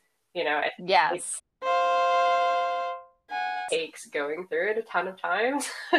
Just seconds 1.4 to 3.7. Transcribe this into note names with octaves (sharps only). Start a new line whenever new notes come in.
C5 F5
F#5 G#5